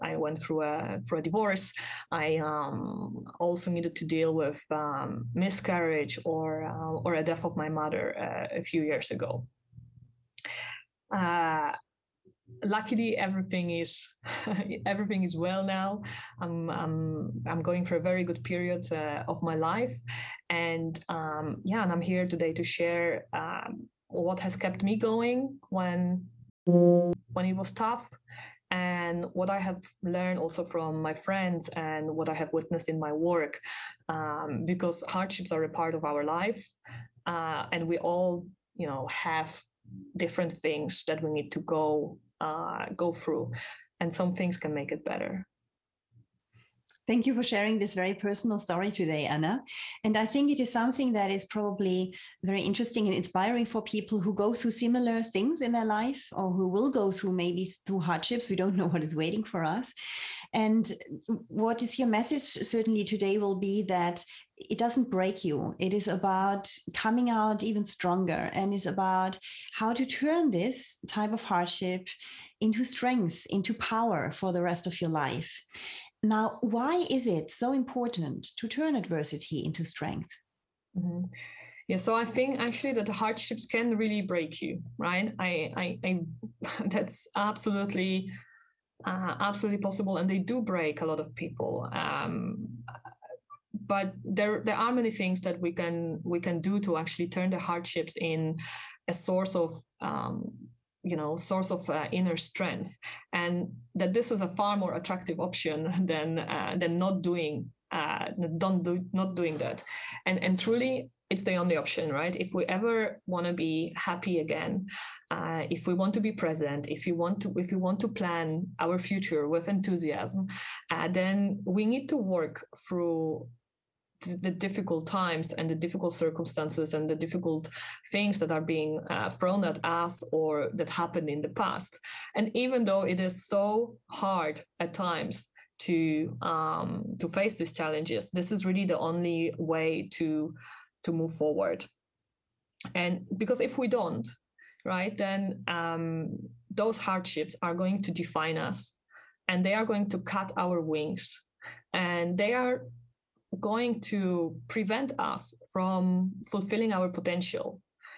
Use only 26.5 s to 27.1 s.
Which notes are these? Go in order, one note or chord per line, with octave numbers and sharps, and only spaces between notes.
F3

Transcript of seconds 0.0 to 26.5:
I went through a through a divorce. I um, also needed to deal with um, miscarriage or uh, or a death of my mother uh, a few years ago. Uh, luckily, everything is everything is well now. I'm I'm I'm going for a very good period uh, of my life, and um, yeah, and I'm here today to share. Um, what has kept me going when